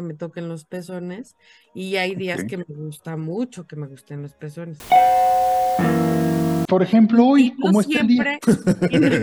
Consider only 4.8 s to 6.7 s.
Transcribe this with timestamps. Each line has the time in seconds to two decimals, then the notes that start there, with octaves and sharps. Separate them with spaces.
4.92 C5 F#5
5.79 F#2 E3 A#3